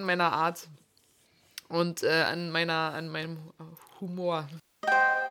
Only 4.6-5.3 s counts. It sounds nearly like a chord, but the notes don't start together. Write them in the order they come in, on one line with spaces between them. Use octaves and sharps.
D#5 G5 C5